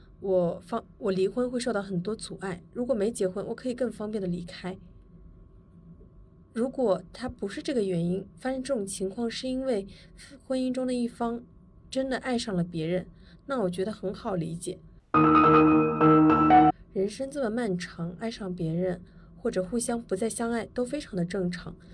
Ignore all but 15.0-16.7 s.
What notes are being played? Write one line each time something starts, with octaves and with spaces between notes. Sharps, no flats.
D#2 D#6
E6
D#6
D#3 E6
D#6
D#2
D#3 E6
D#2 E6
F#5